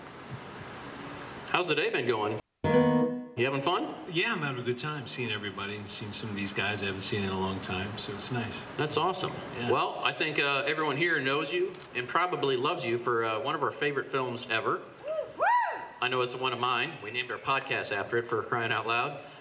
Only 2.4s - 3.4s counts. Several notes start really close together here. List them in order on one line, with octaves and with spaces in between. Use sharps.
D#3 A#3 B3